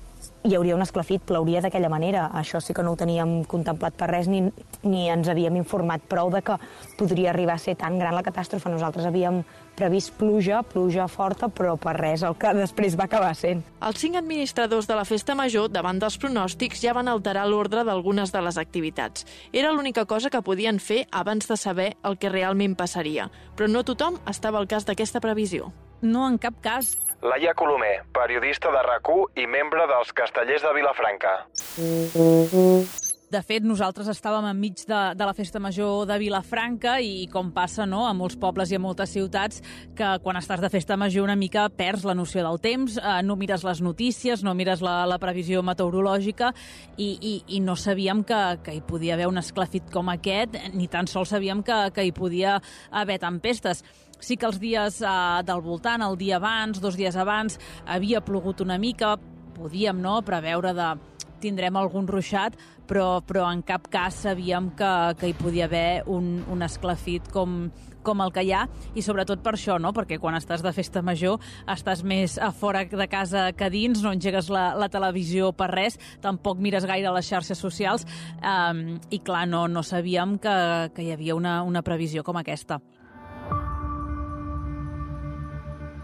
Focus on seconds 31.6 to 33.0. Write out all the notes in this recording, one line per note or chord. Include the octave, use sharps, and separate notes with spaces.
E3
E3
F#3